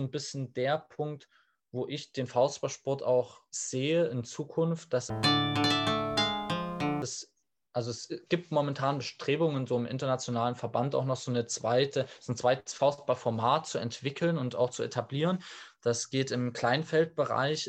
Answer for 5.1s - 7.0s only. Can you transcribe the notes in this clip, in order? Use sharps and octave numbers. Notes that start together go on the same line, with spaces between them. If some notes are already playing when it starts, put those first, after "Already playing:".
Already playing: A2 G#3
D3 D5
D3
D5
E5
A3
G#3 F5
F3
D3